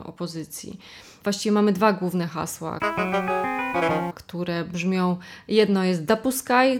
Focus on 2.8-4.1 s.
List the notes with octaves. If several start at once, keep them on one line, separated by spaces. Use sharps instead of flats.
G#3 E4
F#3 G#3
G3 G4
F#3 G#4
C4
B4
F3 C#4
E3
D#3 F3